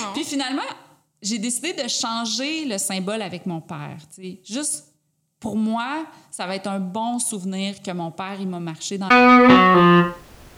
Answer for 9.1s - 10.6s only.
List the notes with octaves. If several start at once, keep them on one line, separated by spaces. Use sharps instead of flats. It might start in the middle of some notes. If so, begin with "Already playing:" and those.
Already playing: B3
F#3
F3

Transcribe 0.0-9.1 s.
puis finalement, j'ai décidé de changer le symbole avec mon père. sais. Juste pour moi, ça va être un bon souvenir que mon père, il m'a marché dans